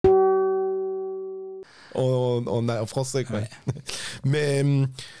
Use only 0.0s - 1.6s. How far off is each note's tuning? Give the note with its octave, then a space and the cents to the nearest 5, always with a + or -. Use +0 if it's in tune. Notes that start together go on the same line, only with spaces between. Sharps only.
G4 -45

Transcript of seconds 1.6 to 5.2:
En, en- en français, quoi. Ouais. Mais, hum,